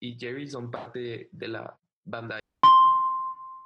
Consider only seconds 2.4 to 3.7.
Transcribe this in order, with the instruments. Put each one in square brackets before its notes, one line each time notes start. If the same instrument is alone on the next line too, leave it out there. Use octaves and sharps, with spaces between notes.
[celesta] C6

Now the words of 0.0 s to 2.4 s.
Jerry, son parte de la banda